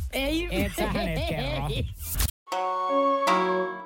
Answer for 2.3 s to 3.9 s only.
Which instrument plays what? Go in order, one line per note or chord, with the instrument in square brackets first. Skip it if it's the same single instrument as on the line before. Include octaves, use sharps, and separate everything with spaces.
[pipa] F#3 [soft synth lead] F#5 [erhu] C#6
[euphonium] C#4 [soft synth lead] C#5
[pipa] D#3 A#3 E4 [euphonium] F#3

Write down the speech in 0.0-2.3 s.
Ei. Et sä hänet kerro.